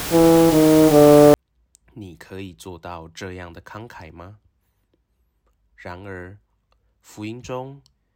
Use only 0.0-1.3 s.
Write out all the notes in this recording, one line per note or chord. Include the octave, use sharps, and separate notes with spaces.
E3
D#3
D3